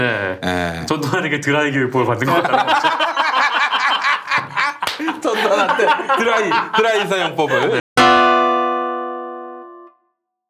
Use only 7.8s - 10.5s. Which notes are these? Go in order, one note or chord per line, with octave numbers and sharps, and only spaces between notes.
B3 F4 D5 E5